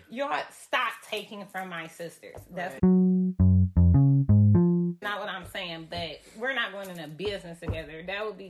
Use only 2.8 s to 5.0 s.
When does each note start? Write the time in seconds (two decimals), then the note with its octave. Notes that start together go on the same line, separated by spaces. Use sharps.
2.83 F#3
3.40 F#2
3.77 F2
3.94 C#3
4.29 G#2
4.55 F3